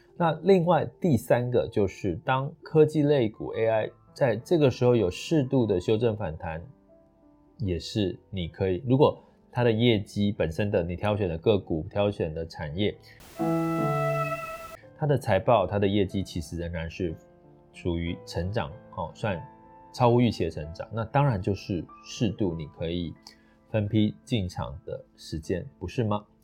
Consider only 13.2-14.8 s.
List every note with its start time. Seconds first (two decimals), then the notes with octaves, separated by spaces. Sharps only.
13.39 E3 E5
13.78 D3